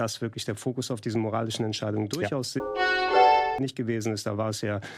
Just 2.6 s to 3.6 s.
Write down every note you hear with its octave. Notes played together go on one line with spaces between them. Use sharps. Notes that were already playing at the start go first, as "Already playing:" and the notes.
Already playing: C#4 E4 G#4 C5
F#4
G4 A4 B4 D5 F#5